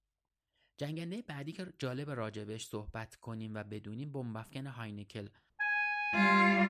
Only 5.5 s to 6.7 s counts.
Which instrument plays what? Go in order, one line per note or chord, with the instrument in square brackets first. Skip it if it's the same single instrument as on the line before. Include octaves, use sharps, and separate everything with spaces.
[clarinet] G#5
[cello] G3 F4